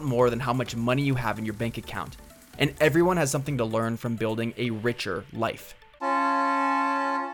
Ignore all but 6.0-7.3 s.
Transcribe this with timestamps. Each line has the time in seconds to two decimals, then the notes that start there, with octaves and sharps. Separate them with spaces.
6.01 C#4 F4 A5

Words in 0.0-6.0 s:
more than how much money you have in your bank account, and everyone has something to learn from building a richer life.